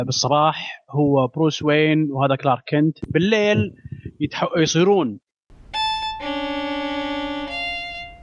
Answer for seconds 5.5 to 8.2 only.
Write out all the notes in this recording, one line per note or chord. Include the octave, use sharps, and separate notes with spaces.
A5
C#4 D4
F5